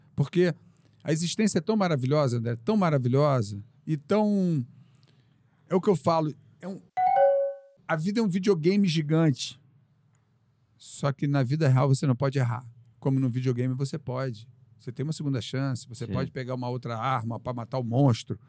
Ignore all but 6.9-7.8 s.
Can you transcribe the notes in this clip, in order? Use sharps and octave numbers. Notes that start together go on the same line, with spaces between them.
F#5
G5
C#5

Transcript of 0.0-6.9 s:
porque a existência é tão maravilhosa, André, tão maravilhosa e tão é o que eu falo, é um...